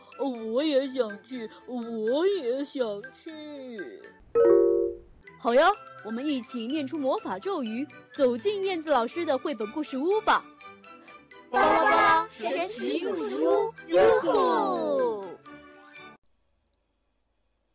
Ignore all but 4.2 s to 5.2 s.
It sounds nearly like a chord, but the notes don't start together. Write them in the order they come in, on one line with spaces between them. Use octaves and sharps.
A#4 C#5 F4 G4